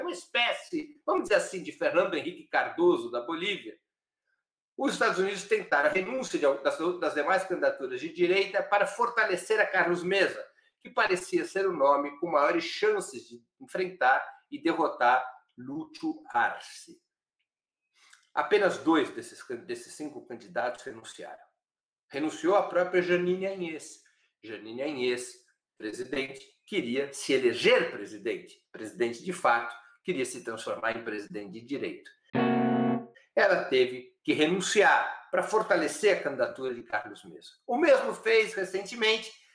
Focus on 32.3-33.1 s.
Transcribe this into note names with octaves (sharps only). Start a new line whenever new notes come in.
C3 A3 A#3 F#4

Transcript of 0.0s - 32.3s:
uma espécie, vamos dizer assim, de Fernando Henrique Cardoso da Bolívia. Os Estados Unidos tentaram a renúncia das, das demais candidaturas de direita para fortalecer a Carlos Mesa, que parecia ser o nome com maiores chances de enfrentar e derrotar Lúcio Arce. Apenas dois desses, desses cinco candidatos renunciaram. Renunciou a própria Janine Agnès. Janine Agnès, presidente, queria se eleger presidente. Presidente de fato, queria se transformar em presidente de direito.